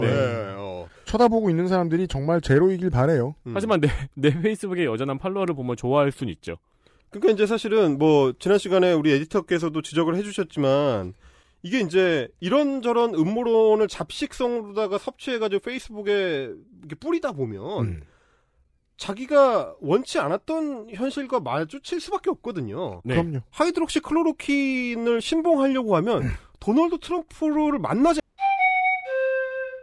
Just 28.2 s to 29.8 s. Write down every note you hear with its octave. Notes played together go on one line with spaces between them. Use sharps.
G5
F#5
C5